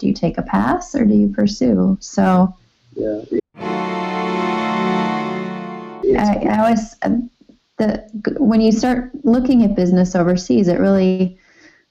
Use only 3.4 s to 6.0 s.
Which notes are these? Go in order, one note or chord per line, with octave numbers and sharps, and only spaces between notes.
D#3 F#3 A3 F4 F#4 A4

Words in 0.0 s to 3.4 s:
Do you take a pass or do you pursue? So yeah,